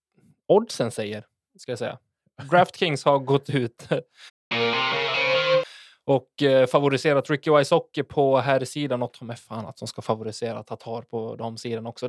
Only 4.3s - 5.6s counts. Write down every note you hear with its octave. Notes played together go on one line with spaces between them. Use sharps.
A#2 A#4
C3
A#4
C#3
C3
C#3 C5
D#3